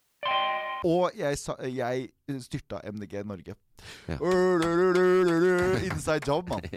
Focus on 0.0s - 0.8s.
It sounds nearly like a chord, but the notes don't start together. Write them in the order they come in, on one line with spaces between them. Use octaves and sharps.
D5 C6 G5 D#5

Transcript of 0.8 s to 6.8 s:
Og jeg, jeg styrta MDG Norge. Ja. Inside job, mann.